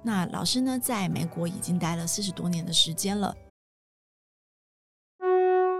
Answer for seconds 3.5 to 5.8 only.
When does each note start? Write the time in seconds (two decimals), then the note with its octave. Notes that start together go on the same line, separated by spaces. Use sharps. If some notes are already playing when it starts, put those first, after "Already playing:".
5.22 F#4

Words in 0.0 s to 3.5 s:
那老师呢，在美国已经待了四十多年的时间了，